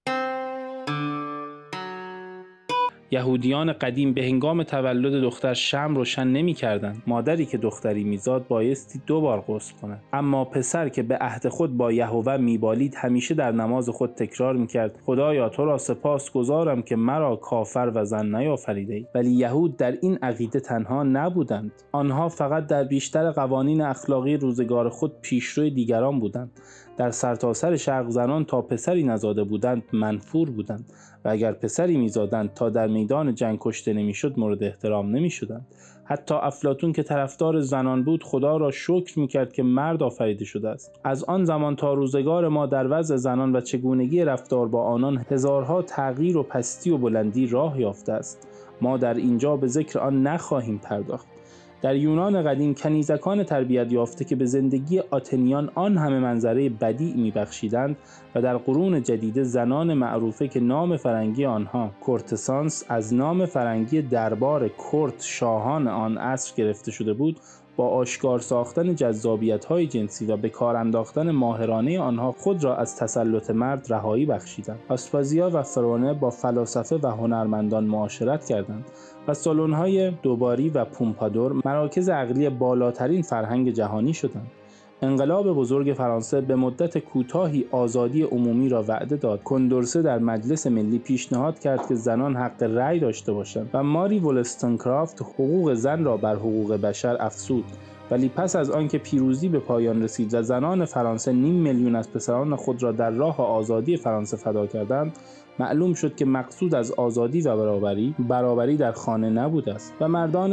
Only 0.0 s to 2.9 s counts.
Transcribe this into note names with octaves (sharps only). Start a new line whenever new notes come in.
C4
D3
F#3
B4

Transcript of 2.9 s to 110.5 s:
یهودیان قدیم به هنگام تولد دختر شم روشن نمی کردن. مادری که دختری میزاد بایستی دو بار غسل کند. اما پسر که به عهد خود با یهوه میبالید همیشه در نماز خود تکرار می‌کرد. خدایا تو را سپاس گذارم که مرا کافر و زن نیافریده ای ولی یهود در این عقیده تنها نبودند. آنها فقط در بیشتر قوانین اخلاقی روزگار خود پیشروی دیگران بودند. در سرتاسر سر شرق زنان تا پسری نزاده بودند منفور بودند و اگر پسری میزادند تا در میدان جنگ کشته نمی‌شد مورد احترام نمی‌شدند. حتی افلاتون که طرفدار زنان بود خدا را شکر می‌کرد که مرد آفریده شده است. از آن زمان تا روزگار ما در وضع زنان و چگونگی رفتار با آنان هزارها تغییر و پستی و بلندی راه یافته است. ما در اینجا به ذکر آن نخواهیم پرداخت. در یونان قدیم کنیزکان تربیت یافته که به زندگی آتنیان آن همه منظره بدی میبخشیدند و در قرون جدید زنان معروفه که نام فرنگی آنها کورتسانس از نام فرنگی دربار کورت شاهان آن عصر گرفته شده بود با آشکار ساختن جذابیت های جنسی و به کار انداختن ماهرانه آنها خود را از تسلط مرد رهایی بخشیدند. آسپازیا و فرونه با فلاسفه و هنرمندان معاشرت کردند و های دوباری و پومپادور مراکز عقلی بالاترین فرهنگ جهانی شدند. انقلاب بزرگ فرانسه به مدت کوتاهی آزادی عمومی را وعده داد. کندورسه در مجلس ملی پیشنهاد کرد که زنان حق رأی داشته باشند و ماری ولستنکرافت حقوق زن را بر حقوق بشر افزود. ولی پس از آنکه پیروزی به پایان رسید و زنان فرانسه نیم میلیون از پسران خود را در راه آزادی فرانسه فدا کردند معلوم شد که مقصود از آزادی و برابری برابری در خانه نبوده است و مردان